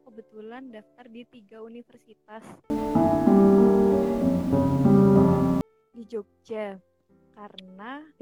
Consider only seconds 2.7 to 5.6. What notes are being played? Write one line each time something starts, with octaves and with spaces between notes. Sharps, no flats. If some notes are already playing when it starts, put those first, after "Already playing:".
Already playing: A3 D4
E3
G3
A#3
C#4
F2
C#3
G3
F2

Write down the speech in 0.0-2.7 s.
kebetulan daftar di tiga universitas